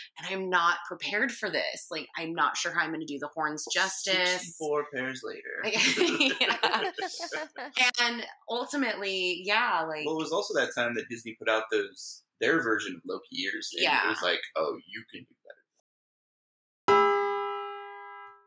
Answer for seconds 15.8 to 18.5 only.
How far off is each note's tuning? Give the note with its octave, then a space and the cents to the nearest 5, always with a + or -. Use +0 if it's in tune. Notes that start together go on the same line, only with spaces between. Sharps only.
G#4 -45 B5 +0 E6 +0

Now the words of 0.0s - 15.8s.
and I'm not prepared for this. Like, I'm not sure how I'm going to do the horns justice. Sixty-four pairs later. Yeah. And ultimately, yeah, like well, it was also that time that Disney put out those their version of Loki ears. And Yeah. It was like, oh, you can do better.